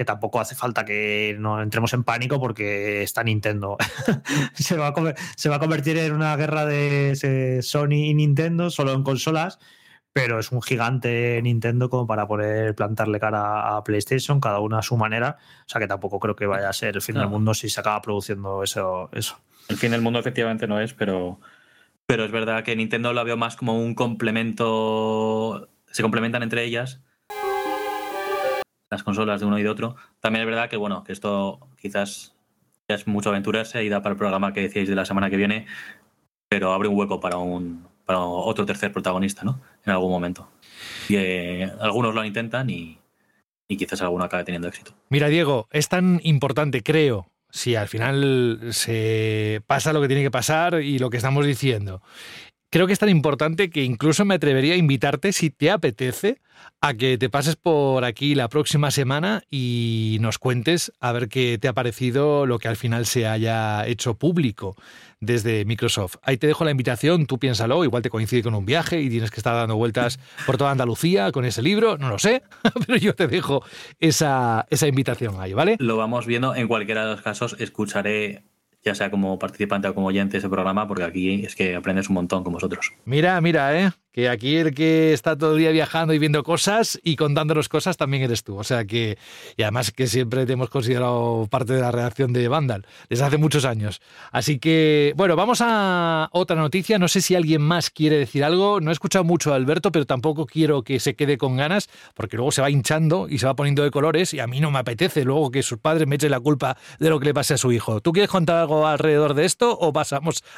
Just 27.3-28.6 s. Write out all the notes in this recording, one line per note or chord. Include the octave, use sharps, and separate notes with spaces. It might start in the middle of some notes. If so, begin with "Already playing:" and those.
Already playing: G#4 C5 G5
G4
D#4
F4 G4 D5 G#5
G#4
C5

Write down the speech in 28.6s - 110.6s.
las consolas de uno y de otro. También es verdad que bueno, que esto quizás es mucho aventurarse y da para el programa que decíais de la semana que viene, pero abre un hueco para un para otro tercer protagonista, ¿no? En algún momento. Y eh, algunos lo intentan y, y quizás alguno acabe teniendo éxito. Mira, Diego, es tan importante, creo, si al final se pasa lo que tiene que pasar y lo que estamos diciendo. Creo que es tan importante que incluso me atrevería a invitarte, si te apetece, a que te pases por aquí la próxima semana y nos cuentes a ver qué te ha parecido lo que al final se haya hecho público desde Microsoft. Ahí te dejo la invitación, tú piénsalo, igual te coincide con un viaje y tienes que estar dando vueltas por toda Andalucía con ese libro, no lo sé, pero yo te dejo esa, esa invitación ahí, ¿vale? Lo vamos viendo. En cualquiera de los casos, escucharé, ya sea como participante o como oyente, ese programa, porque aquí es que aprendes un montón con vosotros. Mira, mira, ¿eh? Que aquí el que está todo el día viajando y viendo cosas y contándonos cosas también eres tú. O sea que, y además que siempre te hemos considerado parte de la redacción de Vandal desde hace muchos años. Así que, bueno, vamos a otra noticia. No sé si alguien más quiere decir algo. No he escuchado mucho a Alberto, pero tampoco quiero que se quede con ganas, porque luego se va hinchando y se va poniendo de colores y a mí no me apetece luego que sus padres me echen la culpa de lo que le pase a su hijo. ¿Tú quieres contar algo alrededor de esto o pasamos